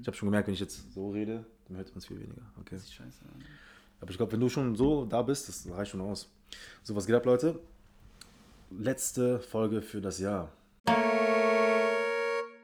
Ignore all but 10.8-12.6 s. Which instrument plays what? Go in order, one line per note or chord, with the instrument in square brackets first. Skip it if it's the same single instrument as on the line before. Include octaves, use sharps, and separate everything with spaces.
[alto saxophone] A3 [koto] A#3 [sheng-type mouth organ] A#4 C#5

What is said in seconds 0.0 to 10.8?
Ich habe schon gemerkt, wenn ich jetzt so rede, dann hört man es viel weniger. Okay. Sieht scheiße an. Aber ich glaube, wenn du schon so da bist, das reicht schon aus. So, was geht ab, Leute? Letzte Folge für das Jahr.